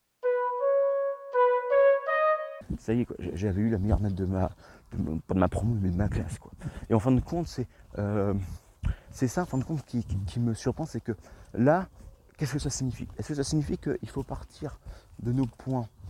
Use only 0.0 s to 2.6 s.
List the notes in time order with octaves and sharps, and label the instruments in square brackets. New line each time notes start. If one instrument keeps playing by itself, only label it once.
[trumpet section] B4
C#5
B4
C#5
D#5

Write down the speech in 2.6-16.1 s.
ça y est, j'avais eu la meilleure note de ma, pas de ma promo, mais de ma classe. Quoi. Et en fin de compte, c'est c'est ça en fin de compte qui me surprend, c'est que là, Qu'est-ce que ça signifie? Est-ce que ça signifie qu'il faut partir de nos points